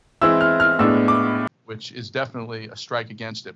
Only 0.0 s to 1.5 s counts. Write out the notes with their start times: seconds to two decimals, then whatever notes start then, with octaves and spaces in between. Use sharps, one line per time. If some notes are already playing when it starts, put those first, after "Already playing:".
0.22 E3 G#3 C4 E4 E6
0.41 F6
0.60 F6
0.79 A2 G#3 B3 D4 E6
1.08 D6